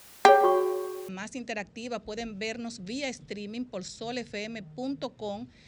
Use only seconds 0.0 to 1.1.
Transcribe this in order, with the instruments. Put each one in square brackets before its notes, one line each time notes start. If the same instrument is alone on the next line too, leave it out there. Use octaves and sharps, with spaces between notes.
[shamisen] G4 [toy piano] G#4 C#5
[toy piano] F#4 C#6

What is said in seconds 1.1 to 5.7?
más interactiva. Pueden vernos vía streaming por solfm.com.